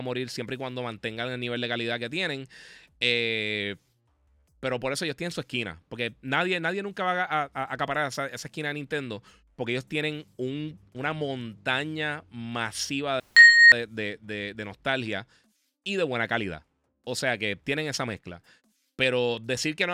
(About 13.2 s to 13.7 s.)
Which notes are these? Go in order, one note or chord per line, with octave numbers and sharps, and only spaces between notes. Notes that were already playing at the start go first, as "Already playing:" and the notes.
A#6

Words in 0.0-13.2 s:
morir siempre y cuando mantengan el nivel de calidad que tienen. Eh, pero por eso ellos tienen su esquina. Porque nadie, nadie nunca va a, acaparar esa, esquina de Nintendo. Porque ellos tienen una montaña masiva